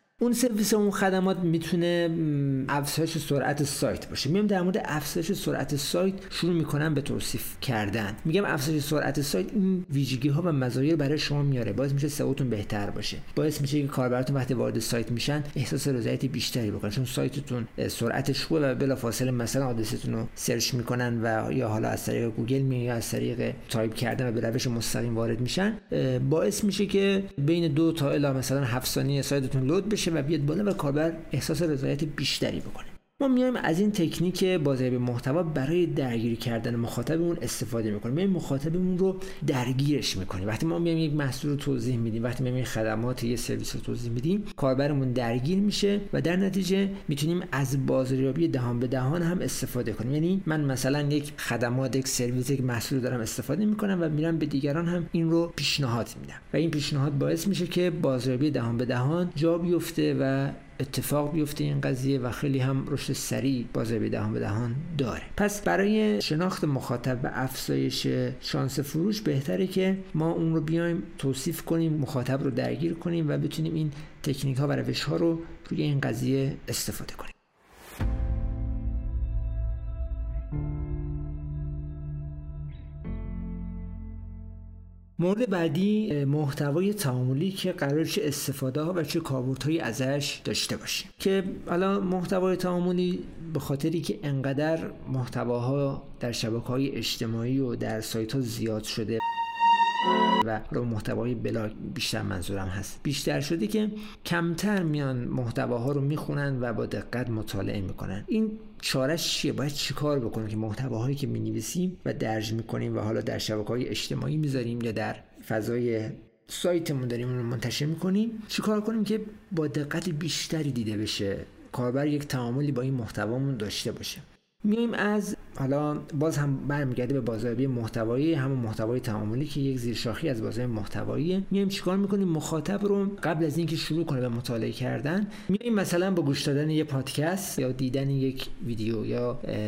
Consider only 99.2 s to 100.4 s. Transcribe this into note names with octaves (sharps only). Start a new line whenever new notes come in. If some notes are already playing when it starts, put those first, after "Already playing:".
Already playing: A#5
A#5
F#3 A3 C4 B5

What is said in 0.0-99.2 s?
اون سرویس اون خدمات می‌تونه افزایش سرعت سایت باشه. میام در مورد افزایش سرعت سایت شروع می‌کنم به توصیف کردن. میگم افزایش سرعت سایت این ویژگی ها و مزایا برای شما میاره. باعث میشه سئوتون بهتر باشه. باعث میشه که کاربراتون وقتی وارد سایت میشن احساس رضایت بیشتری بکنن. چون سایتتون سرعتش خوبه و بلافاصله مثلا آدرستون رو search می‌کنن و یا حالا از طریق گوگل می یا از طریق تایپ کردن و به روش مستقیم وارد میشن باعث میشه که بین دو تا الی مثلا 7 ثانیه سایتتون لود بشه و بیاد بالا و کاربر احساس رضایت بیشتری بکنه. ما میایم از این تکنیک بازاریابی محتوا برای درگیری کردن مخاطبمون استفاده می‌کنیم. میایم مخاطبمون رو درگیرش می‌کنیم. وقتی ما میایم یک محصول رو توضیح میدیم وقتی میایم خدمات یه سرویس رو توضیح میدیم کاربرمون درگیر میشه و در نتیجه می‌تونیم از بازاریابی دهان به دهان هم استفاده کنیم. یعنی من مثلا یک خدمات یک سرویس یک محصول دارم استفاده می‌کنم و میرم به دیگران هم این رو پیشنهاد میدم. و این پیشنهاد باعث میشه که بازاریابی دهان به دهان جا بیفته و اتفاق بیفته این قضیه و خیلی هم رشد سریع بازار دهان به دهان داره. پس برای شناخت مخاطب و افزایش شانس فروش بهتره که ما اون رو بیایم توصیف کنیم مخاطب رو درگیر کنیم و بتونیم این تکنیک ها و روش ها رو روی این قضیه استفاده کنیم. مورد بعدی محتوای تعاملی که قرار چه استفاده ها و چه کاربردهایی ازش داشته باشیم. که حالا محتوای تعاملی به خاطری که انقدر محتواها در شبکه های اجتماعی و در سایت ها زیاد شده